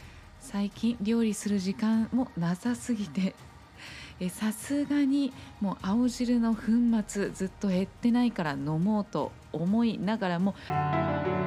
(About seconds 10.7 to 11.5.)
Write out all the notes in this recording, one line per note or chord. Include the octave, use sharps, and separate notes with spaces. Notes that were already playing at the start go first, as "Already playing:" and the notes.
Already playing: F#2 D3 F#4
F#2 E4
D4
D3 F#3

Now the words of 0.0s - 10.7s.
最近料理する時間もなさすぎてさすがにもう青汁の粉末ずっと減ってないから飲もうと思いながらも